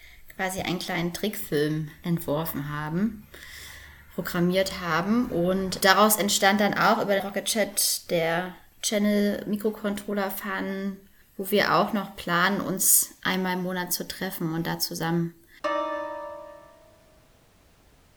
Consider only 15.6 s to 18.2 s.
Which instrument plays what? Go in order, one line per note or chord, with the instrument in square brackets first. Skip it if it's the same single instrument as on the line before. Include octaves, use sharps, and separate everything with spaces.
[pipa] D#4 E4 D5 D#5